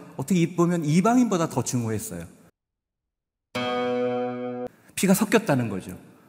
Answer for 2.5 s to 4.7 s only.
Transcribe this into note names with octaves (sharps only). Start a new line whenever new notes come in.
B2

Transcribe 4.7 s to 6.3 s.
피가 섞였다는 거죠.